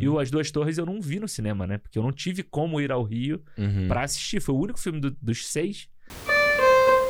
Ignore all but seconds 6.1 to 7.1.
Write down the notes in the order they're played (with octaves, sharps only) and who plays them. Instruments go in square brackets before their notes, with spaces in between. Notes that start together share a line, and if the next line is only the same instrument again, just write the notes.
[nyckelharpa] D5
C5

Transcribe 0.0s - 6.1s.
E o As Duas Torres eu não vi no cinema, né? Porque eu não tive como ir ao Rio Uhum. pra assistir. Foi o único filme do- dos seis